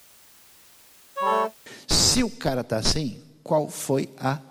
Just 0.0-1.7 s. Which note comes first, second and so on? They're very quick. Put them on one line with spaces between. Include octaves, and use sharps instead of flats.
C#5 G3 A4 A3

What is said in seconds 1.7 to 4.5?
se o cara está assim, qual foi a